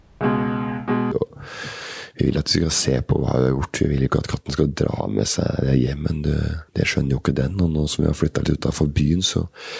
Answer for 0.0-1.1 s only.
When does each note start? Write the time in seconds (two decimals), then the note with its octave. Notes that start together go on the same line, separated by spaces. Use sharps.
0.21 C#2 B2 G#3
0.88 B2 G#3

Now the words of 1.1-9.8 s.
og vi vil at du skal se på hva vi har gjort. Vi vil ikke at katten skal dra med seg det hjem, det, det skjønner jo ikke den. Og nå som vi har flytta litt utafor byen, så